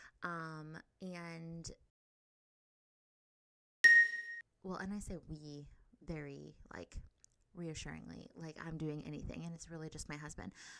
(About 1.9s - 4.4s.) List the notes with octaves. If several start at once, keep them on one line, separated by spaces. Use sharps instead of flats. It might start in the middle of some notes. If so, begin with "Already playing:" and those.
A#6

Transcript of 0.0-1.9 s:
Um, and,